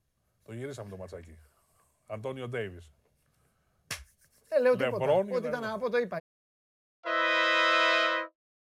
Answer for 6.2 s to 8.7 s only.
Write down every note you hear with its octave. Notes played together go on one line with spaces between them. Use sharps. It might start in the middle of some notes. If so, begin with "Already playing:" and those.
E4 B4 C5 D#5 E5